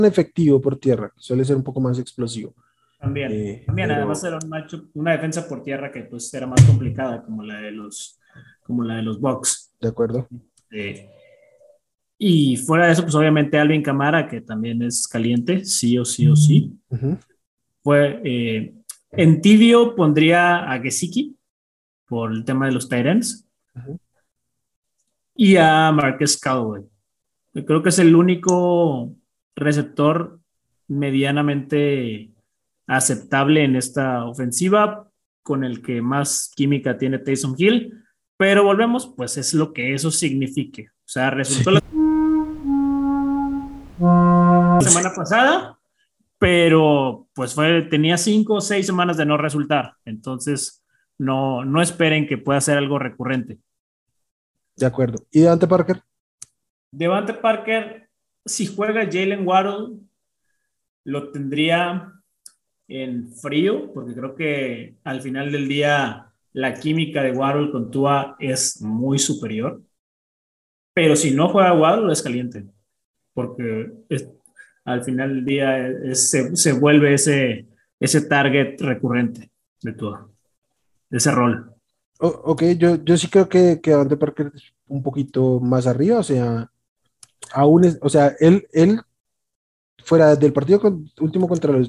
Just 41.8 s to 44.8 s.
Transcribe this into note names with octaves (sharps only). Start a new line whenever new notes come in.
D#4
C#4
F3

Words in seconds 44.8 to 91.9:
semana pasada, pero pues fue, tenía cinco o seis semanas de no resultar. Entonces, no, no esperen que pueda ser algo recurrente. De acuerdo. ¿Y Devante Parker? Devante Parker, si juega Jalen Waddle, lo tendría en frío, porque creo que al final del día la química de Waddle con Tua es muy superior. Pero si no juega Waddle, es caliente porque al final del día se, vuelve ese, ese target recurrente de todo, ese rol. ok, yo, yo sí creo que, que Devante Parker es un poquito más arriba, o sea, aún es, o sea, él, él fuera del partido último contra los